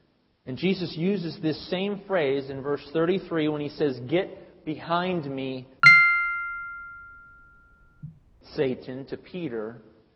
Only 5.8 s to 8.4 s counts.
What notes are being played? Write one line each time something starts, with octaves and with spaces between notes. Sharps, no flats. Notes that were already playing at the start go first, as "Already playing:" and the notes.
F6 C7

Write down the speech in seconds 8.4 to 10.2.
Satan, to Peter